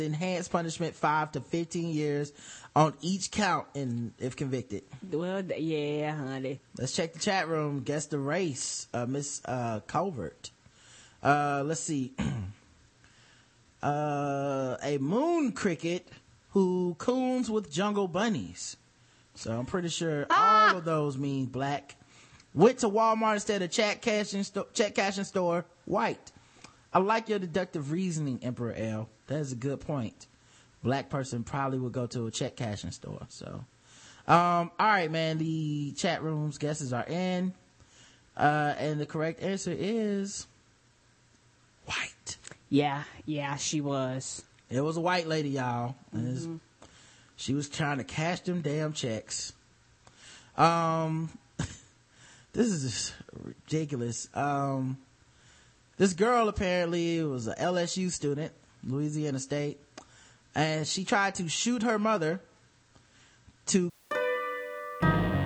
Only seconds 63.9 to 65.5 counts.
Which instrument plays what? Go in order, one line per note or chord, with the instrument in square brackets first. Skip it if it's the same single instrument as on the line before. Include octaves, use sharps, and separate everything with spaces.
[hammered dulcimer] B4 D5
[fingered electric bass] G#1 D3 F3 [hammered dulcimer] D#4
[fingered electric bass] F#2 C#3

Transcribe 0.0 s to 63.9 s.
enhanced punishment five to 15 years on each count and if convicted. Well, yeah, honey. Let's check the chat room. Guess the race, uh, Miss, uh, Culvert. Uh, let's see. uh, a moon cricket who coons with jungle bunnies. So I'm pretty sure all of those mean black. Went to Walmart instead of check cashing, sto- check cashing store, white. I like your deductive reasoning, Emperor L. That is a good point. Black person probably would go to a check cashing store. So, um, all right, man. The chat room's guesses are in, uh, and the correct answer is white. Yeah, yeah, she was. It was a white lady, y'all. Mhm. She was trying to cash them damn checks. Um, this is just ridiculous. Um, this girl apparently was a LSU student, Louisiana State, and she tried to shoot her mother to